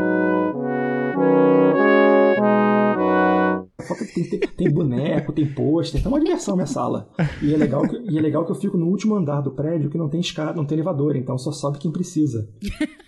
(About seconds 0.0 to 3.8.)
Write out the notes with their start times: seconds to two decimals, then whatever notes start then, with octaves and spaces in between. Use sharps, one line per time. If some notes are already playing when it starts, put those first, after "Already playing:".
Already playing: G#2 F#3 D#4 B4
0.51 C#3 B3 F#4
1.12 D#3 F#3 C#4 B4
1.73 G#3 C#4 F#4 C#5
2.34 B2 G#3 D#4
2.95 F#2 F#3 D#4 F#4 B4